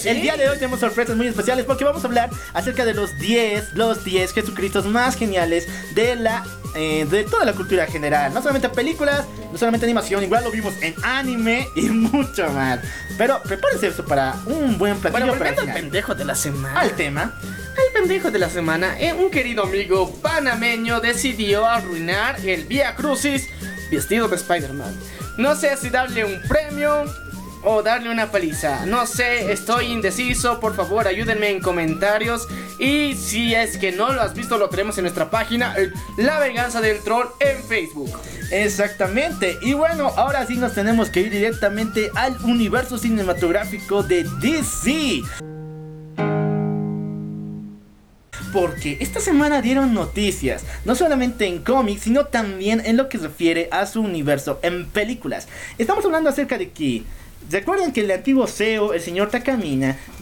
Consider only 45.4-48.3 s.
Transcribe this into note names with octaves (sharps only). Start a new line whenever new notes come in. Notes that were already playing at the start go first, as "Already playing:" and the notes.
Already playing: D#3
G#2 D#3 G#3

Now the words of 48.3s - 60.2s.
Porque esta semana dieron noticias, no solamente en cómics, sino también en lo que se refiere a su universo en películas. Estamos hablando acerca de que, recuerden que el antiguo CEO, el señor Takamina,